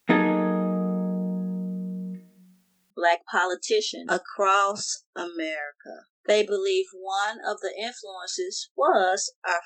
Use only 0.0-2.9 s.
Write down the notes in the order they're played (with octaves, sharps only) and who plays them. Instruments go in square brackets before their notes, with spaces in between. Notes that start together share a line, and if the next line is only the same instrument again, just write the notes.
[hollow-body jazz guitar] F#3 A#3 D#4 G#4 A4